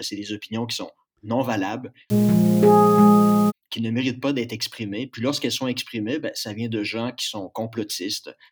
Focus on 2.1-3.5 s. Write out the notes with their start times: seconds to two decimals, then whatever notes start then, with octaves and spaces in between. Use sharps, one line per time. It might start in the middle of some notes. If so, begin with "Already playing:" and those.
Already playing: A#2 G#3
2.29 F3
2.63 G#4
2.98 G#3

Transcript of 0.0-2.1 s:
ben, c'est des opinions qui sont non valables,